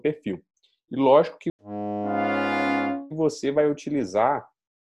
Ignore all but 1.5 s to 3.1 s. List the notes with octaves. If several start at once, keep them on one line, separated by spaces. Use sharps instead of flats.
G#2
B3 C#4 F4 F5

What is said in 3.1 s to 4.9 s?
você vai utilizar